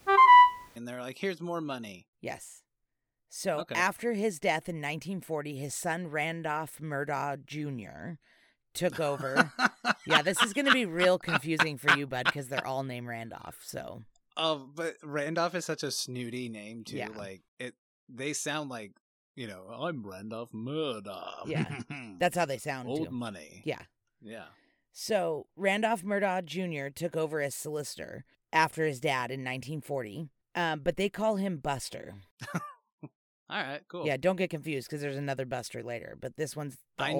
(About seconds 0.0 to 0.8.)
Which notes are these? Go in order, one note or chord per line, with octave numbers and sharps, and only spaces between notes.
G4
C6
B5